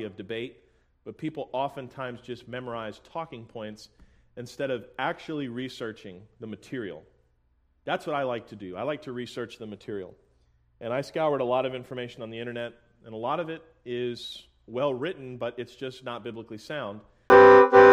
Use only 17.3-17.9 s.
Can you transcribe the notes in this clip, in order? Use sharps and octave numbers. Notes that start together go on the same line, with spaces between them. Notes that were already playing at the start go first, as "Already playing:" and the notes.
Already playing: C4 G4 B4
C4 G4 B4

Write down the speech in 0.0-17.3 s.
of debate, but people oftentimes just memorize talking points instead of actually researching the material. That's what I like to do. I like to research the material. And I scoured a lot of information on the internet, and a lot of it is well written, but it's just not biblically sound.